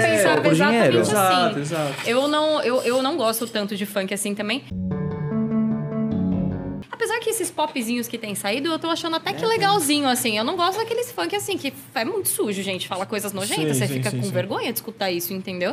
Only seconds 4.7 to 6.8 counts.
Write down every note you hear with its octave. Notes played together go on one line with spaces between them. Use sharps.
F#2
D3
D3
A3
A3
D3
A3
F#2
G1
F#2